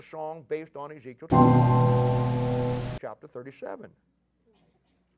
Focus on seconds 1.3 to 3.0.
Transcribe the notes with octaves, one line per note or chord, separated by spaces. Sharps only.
G#1 B2 G5 A5 C6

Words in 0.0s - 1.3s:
a song based on Ezekiel